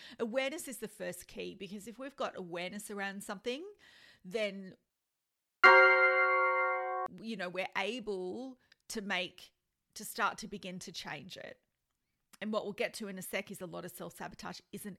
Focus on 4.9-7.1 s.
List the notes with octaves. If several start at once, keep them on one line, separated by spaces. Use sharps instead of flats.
F#4 C5 A#5 F6 C7